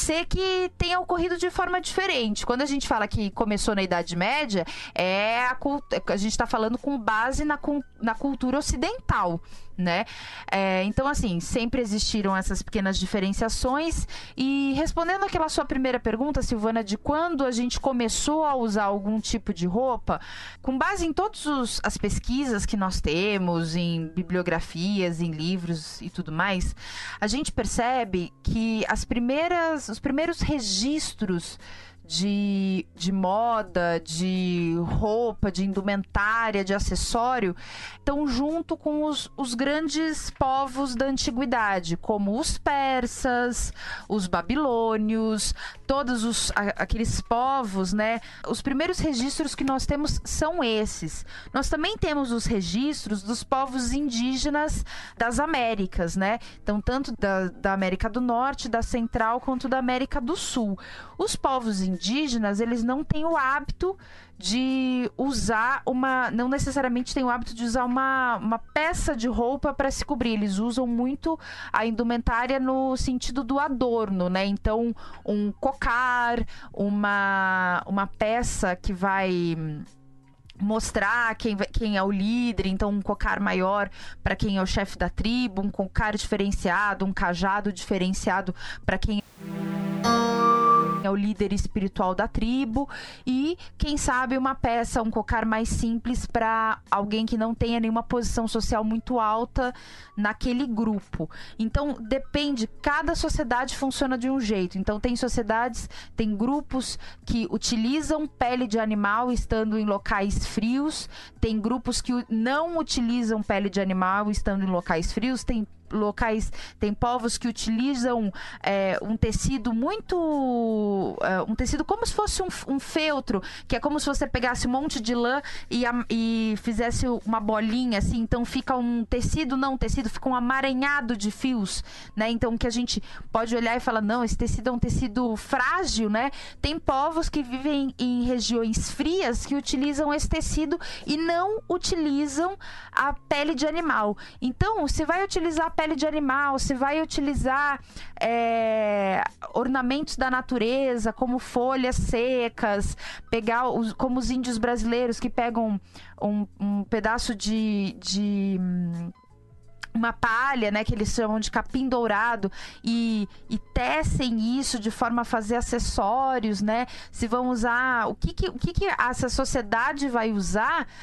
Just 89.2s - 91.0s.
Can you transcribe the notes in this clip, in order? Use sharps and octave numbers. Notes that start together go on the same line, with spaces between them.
E3 G3
A#3
D6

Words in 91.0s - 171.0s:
é o líder espiritual da tribo e quem sabe uma peça, um cocar mais simples para alguém que não tenha nenhuma posição social muito alta naquele grupo. Então depende, cada sociedade funciona de um jeito. Então tem sociedades, tem grupos que utilizam pele de animal estando em locais frios, tem grupos que não utilizam pele de animal estando em locais frios, tem locais, tem povos que utilizam é, um tecido muito. É, um tecido como se fosse um, um, feltro, que é como se você pegasse um monte de lã e, e fizesse uma bolinha, assim, então fica um tecido, não um tecido, fica um amaranhado de fios, né? Então que a gente pode olhar e falar, não, esse tecido é um tecido frágil, né? Tem povos que vivem em regiões frias que utilizam esse tecido e não utilizam a pele de animal. Então, você vai utilizar pele de animal, se vai utilizar é, ornamentos da natureza, como folhas secas, pegar os, como os índios brasileiros que pegam um, um pedaço de, de uma palha, né, que eles chamam de capim dourado, e, e tecem isso de forma a fazer acessórios, né? Se vão usar, o que, que, o que, que essa sociedade vai usar